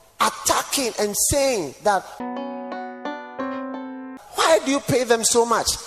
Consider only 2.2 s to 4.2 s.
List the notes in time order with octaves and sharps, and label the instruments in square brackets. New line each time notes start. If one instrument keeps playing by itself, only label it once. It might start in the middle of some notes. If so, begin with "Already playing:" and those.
Already playing: [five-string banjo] F#3 [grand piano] B3
[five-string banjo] C#4
F#4
D4
[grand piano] C4 [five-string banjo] C#5
[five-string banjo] A4